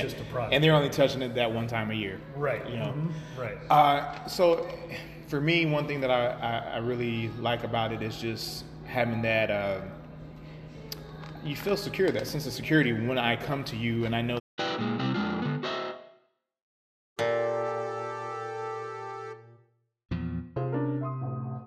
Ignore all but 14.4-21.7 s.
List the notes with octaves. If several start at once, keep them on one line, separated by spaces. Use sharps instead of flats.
E4 F#4 B4 D5 E5 G5
A#2 G#3
C3 G3 C4 E4
F2 G#3 D4 F4
D3 B3
F#4 C5 D#5 E5
A#2 G4 A4
E2 A#2 F3
C3 F4 G#4 C5
C#4 D4 A#4
E5 C6 D#6
A1 D2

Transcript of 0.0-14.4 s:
just a product. And they're only touching it that one time a year. right. You know. Mhm. Right. Uh, so, for me, one thing that I, I, I really like about it is just having that. Uh, you feel secure, that sense of security when I come to you and I know